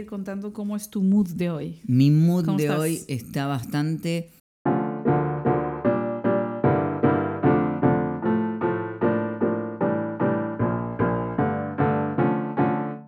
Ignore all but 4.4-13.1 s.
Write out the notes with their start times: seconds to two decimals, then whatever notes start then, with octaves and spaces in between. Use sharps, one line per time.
4.65 D3 F3 A3 C#4 F4
5.05 D2 D3 F3 A#3
5.45 D2 D3 F3 A#3
5.84 A#2 G3 D4
6.24 A#2 G3 D4
6.64 G2 D3 G3 A#3 E4
7.03 G2 D3 G3 A#3 E4
7.43 F2 D3 F3 A3 D4
7.82 F2 D3 F3 A3 D4
8.22 A2 F3 A3
8.61 A2 F3 A3
9.01 A2 F3 A#3 D4
9.41 A2 F3 A#3 D4
9.81 A2 E3 G3 D4
10.20 A2 E3 G3 D4
10.59 A#1 A#2 F3
10.99 A#1 A#2 F3
11.38 G2 D3 A3
11.78 G2 D3 A3
12.18 D3 F3 A3 C#4
12.57 D3 F3 A3 C#4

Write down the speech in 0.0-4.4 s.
contando cómo es tu mood de hoy. Mi mood ¿Cómo de estás? hoy está bastante